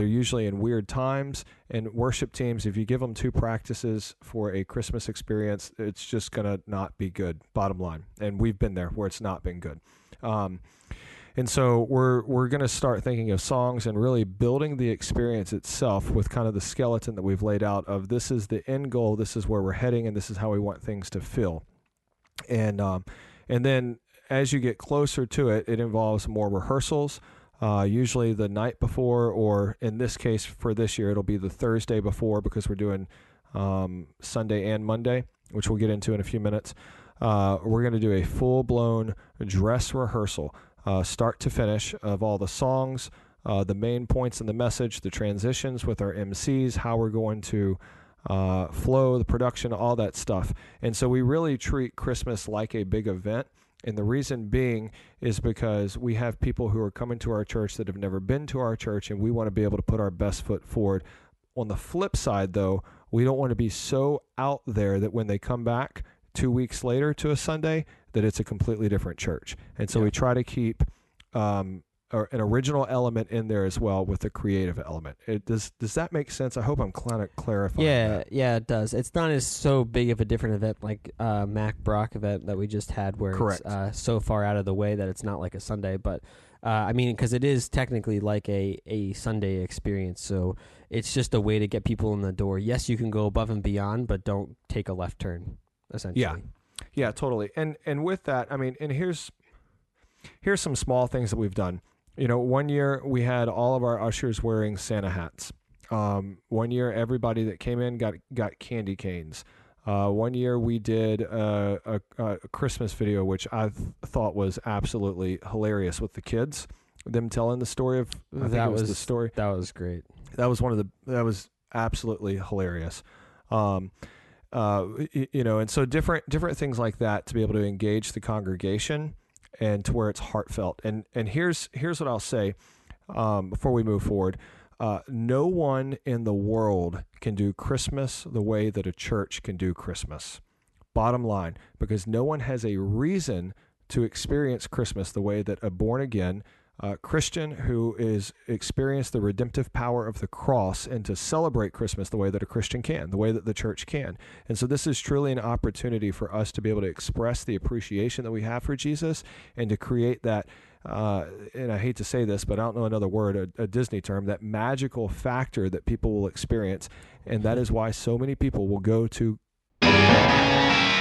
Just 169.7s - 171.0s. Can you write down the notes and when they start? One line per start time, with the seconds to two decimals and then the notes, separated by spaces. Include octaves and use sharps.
169.82 E2 G2 G#4 D5
170.08 A1 D#2 B2 G7
170.28 C#3
170.70 A#4 E5